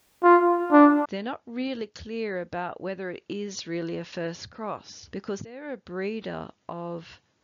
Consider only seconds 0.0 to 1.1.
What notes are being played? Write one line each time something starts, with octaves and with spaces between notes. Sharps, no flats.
F4
D4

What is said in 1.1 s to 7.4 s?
they're not really clear about whether it is really a first cross because they're a breeder of